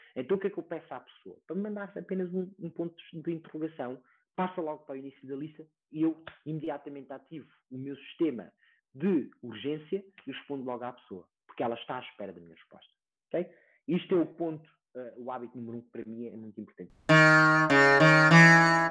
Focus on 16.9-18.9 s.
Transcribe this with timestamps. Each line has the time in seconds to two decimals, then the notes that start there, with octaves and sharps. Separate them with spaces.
17.09 D#3
17.70 C#3
18.00 D#3
18.31 E3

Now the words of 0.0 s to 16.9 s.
Então, o que é que eu peço à pessoa? Para me mandar apenas um, um ponto de interrogação, passa logo para o início da lista e eu imediatamente ativo o meu sistema de urgência e respondo logo à pessoa, porque ela está à espera da minha resposta. Okay? Isto é o ponto uh, o hábito número um, que para mim é muito importante.